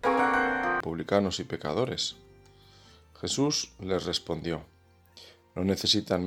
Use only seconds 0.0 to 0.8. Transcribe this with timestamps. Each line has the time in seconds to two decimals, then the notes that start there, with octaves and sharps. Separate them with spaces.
0.03 A#3 C4 G#4 A#4 B4 C#6
0.17 D3 A#4 F#5
0.33 C5 F#5 F#6
0.63 F3